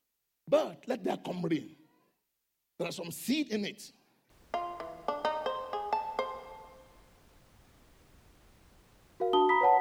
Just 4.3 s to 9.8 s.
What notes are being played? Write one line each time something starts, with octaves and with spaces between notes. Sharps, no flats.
F4
E3
D4
D#4
C5
G#4
A5
C5
F#4 A#4 F5
D4 F#4 A5 D#6 G7
A#5 B5 D#6 B6
B4 C#5 F#5 A5